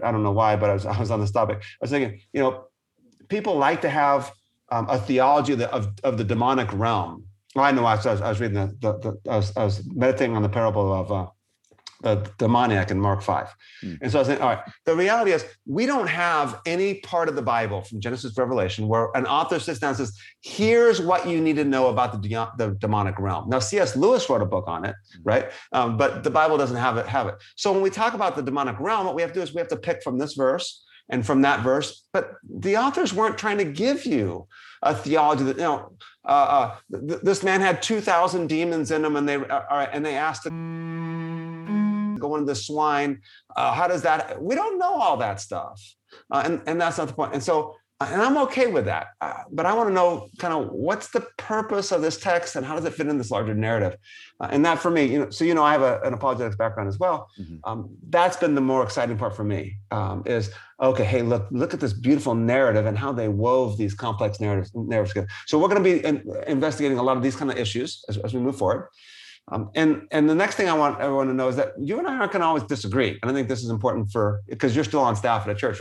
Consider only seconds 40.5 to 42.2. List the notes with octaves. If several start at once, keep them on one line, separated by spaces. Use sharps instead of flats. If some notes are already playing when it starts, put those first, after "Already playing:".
Already playing: E3
G#3